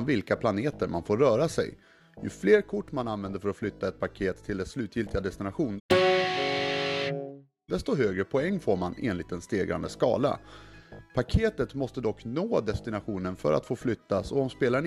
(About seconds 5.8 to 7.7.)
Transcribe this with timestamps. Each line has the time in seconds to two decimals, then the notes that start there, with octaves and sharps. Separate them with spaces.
5.91 E3 F#3 C#4 F#4
6.37 C#3